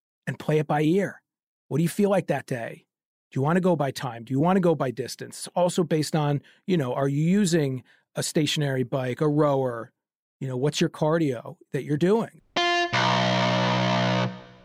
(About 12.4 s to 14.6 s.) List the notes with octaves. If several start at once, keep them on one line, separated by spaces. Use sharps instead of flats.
F4
B1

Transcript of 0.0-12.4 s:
and play it by ear. What do you feel like that day? Do you want to go by time? Do you want to go by distance? Also based on, you know, are you using a stationary bike, a rower? You know, what's your cardio that you're doing?